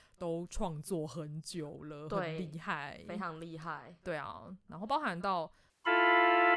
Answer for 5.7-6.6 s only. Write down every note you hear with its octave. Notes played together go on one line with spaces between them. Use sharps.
E4 F4 A4 F5 B5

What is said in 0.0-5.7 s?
都创作很久了，对很厉害，非常厉害。对啊，然后包含到。